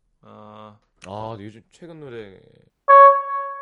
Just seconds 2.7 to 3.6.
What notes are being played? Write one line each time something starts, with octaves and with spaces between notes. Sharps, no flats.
C#5